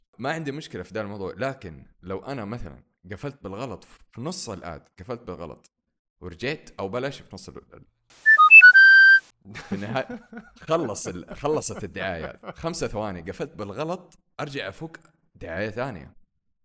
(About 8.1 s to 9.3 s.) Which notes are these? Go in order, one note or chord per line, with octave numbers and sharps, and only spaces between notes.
A6
D#6
E7
F#6
G6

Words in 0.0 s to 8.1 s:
ما عندي مشكلة في ذا الموضوع لكن لو أنا مثلا قفلت بالغلط في نص ال ad قفلت بالغلط ورجعت أو بلاش في نص ال-